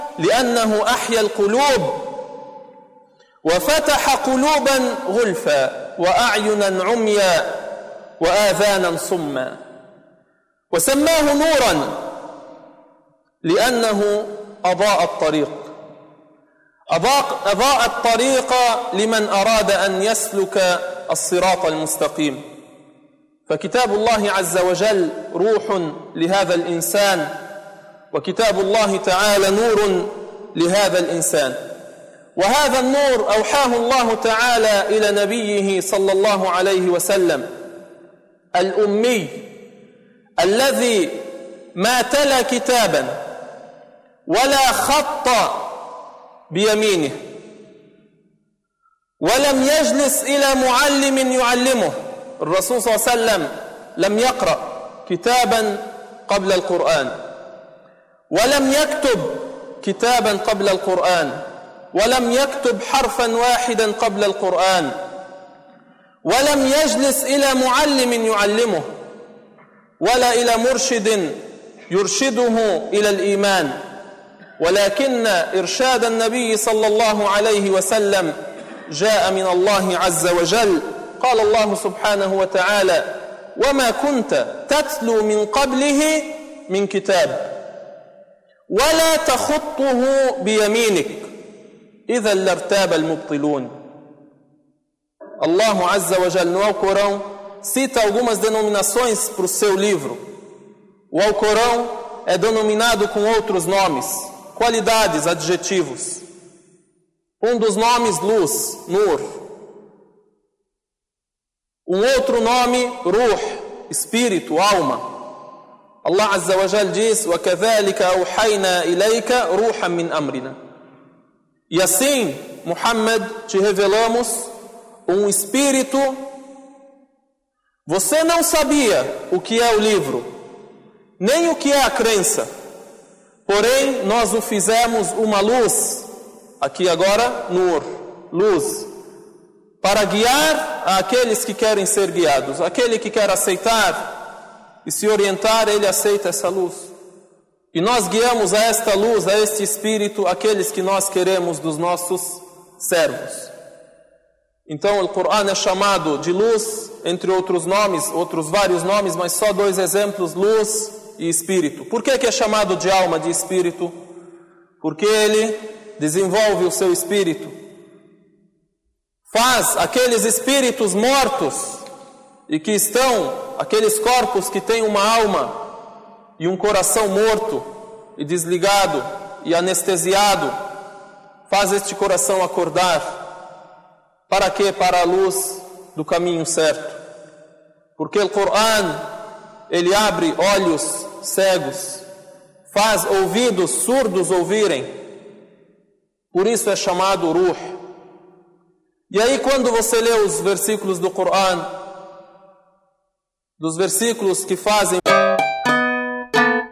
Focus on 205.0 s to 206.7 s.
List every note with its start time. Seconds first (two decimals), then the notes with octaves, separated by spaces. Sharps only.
205.06 G3 G4 C#5 D#5 E5
205.39 G5
205.65 B3 D#5
206.34 A#3 B3 A4